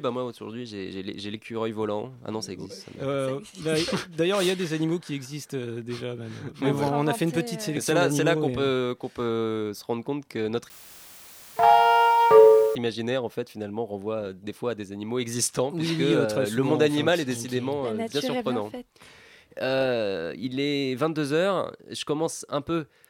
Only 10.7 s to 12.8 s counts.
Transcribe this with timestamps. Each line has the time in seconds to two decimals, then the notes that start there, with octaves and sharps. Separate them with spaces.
11.59 A#4 F5 G#5
12.31 A4 C#5 D6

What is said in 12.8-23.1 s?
imaginaire en fait finalement renvoie des fois à des animaux existants Oui, puisque le monde enfin, animal est décidément bien surprenant. Euh, il est 22h, je commence un peu